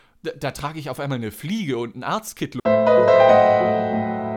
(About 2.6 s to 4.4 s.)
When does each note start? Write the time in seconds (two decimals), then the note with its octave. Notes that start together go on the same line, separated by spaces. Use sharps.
2.65 A2 C5 E5
2.86 B4 D#5
2.97 F#3 A3
3.08 C5 E5
3.20 G5
3.28 A2 D#5 F#5
3.60 F#3 A3
3.92 A2